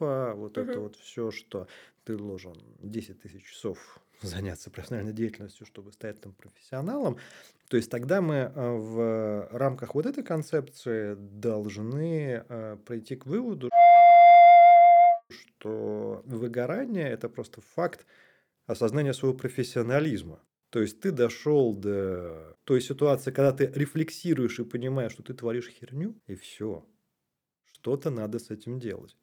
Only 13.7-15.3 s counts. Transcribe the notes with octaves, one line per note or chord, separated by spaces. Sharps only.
F5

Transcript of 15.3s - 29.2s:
что выгорание– это просто факт осознания своего профессионализма. То есть ты дошел до той ситуации, когда ты рефлексируешь и понимаешь, что ты творишь херню, и все. Что-то надо с этим делать.